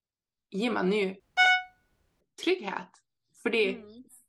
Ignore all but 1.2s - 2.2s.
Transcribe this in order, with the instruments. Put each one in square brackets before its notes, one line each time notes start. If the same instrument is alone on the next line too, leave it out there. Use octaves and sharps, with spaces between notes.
[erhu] F#5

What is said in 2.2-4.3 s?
trygghet. Fordi Mm.